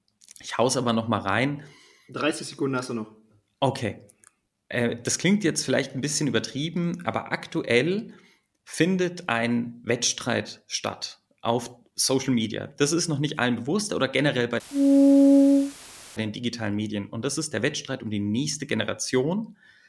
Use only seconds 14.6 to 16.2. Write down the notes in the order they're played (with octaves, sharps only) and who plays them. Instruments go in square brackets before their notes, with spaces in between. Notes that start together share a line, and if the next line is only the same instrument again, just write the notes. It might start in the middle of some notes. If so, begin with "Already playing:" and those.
[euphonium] C#4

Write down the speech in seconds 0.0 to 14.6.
Ich hau's aber noch mal rein. 30 Sekunden hast du noch. Okay. Äh, das klingt jetzt vielleicht ein bisschen übertrieben, aber aktuell findet ein Wettstreit statt auf Social Media. Das ist noch nicht allen bewusst oder generell bei